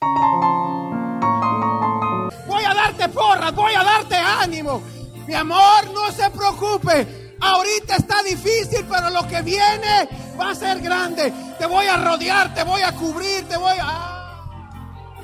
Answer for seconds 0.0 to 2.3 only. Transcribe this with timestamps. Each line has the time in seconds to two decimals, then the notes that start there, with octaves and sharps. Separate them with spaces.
0.02 C#3 A#5 C#6
0.16 A#5
0.22 A5 C6
0.32 F3
0.42 A5 C6
0.62 C#3
0.92 A#3
1.22 A2 A#5 C#6
1.42 C6 D#6
1.52 A3
1.62 A#5 C#6
1.81 A3 A5 C6
2.02 C6 D#6
2.12 F#3